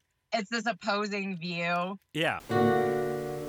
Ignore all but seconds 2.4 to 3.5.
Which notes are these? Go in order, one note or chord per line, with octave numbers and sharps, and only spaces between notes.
D3 A#3 F#4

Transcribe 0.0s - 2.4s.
it's this opposing view. Yeah.